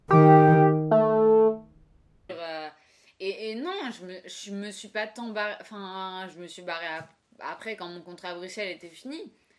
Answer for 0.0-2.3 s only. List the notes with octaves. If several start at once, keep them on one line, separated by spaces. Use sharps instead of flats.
D#3 G4
A3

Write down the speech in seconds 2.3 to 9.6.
euh, et, et non, je me, je me suis pas tant barré. Enfin, je me suis barré ap- après quand mon contrat à Bruxelles était fini.